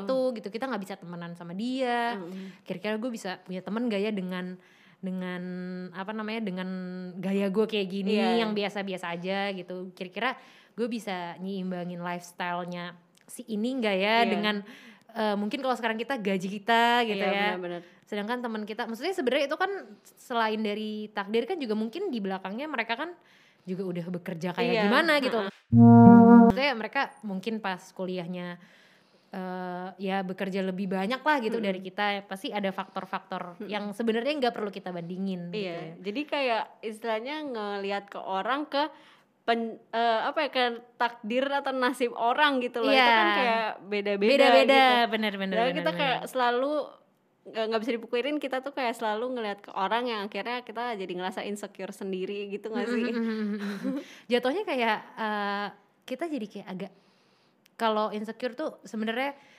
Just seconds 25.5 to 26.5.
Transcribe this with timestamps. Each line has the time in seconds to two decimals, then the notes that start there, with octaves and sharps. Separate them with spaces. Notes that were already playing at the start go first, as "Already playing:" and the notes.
25.72 A#2 A#3
26.06 G3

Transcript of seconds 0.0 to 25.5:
itu gitu kita nggak bisa temenan sama dia mm. kira-kira gue bisa punya temen gak ya dengan dengan apa namanya dengan gaya gue kayak gini yeah. yang biasa-biasa aja gitu kira-kira gue bisa nyimbangin lifestylenya si ini nggak ya yeah. dengan uh, mungkin kalau sekarang kita gaji kita gitu yeah, ya bener -bener sedangkan teman kita maksudnya sebenarnya itu kan selain dari takdir kan juga mungkin di belakangnya mereka kan juga udah bekerja kayak iya, gimana gitu uh-uh.